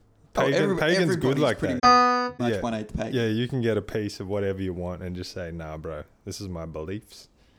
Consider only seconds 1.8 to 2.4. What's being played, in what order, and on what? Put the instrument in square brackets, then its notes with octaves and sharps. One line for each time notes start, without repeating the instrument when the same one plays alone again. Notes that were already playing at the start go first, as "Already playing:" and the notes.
[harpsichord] B3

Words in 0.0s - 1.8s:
Oh, Pagan, every- pagan's good like pretty that.